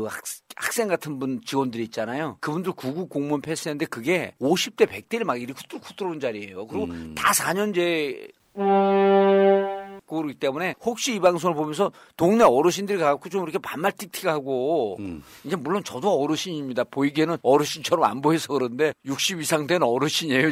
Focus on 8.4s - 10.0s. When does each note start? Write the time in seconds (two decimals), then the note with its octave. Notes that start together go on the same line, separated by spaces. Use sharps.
8.58 G3